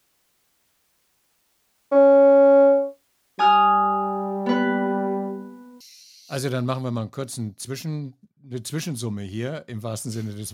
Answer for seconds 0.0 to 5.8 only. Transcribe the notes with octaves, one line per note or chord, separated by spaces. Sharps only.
C#4
G3 G#5 D#6 F6
B3 B4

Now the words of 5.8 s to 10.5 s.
Also dann machen wir mal einen kurzen Zwischen, eine Zwischensumme hier im wahrsten Sinne des